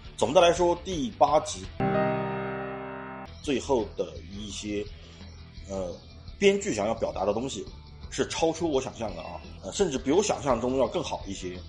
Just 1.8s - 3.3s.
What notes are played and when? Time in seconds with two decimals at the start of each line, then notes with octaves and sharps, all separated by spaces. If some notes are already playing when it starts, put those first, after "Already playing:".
Already playing: C2 C3 D#3 G3
1.94 D#5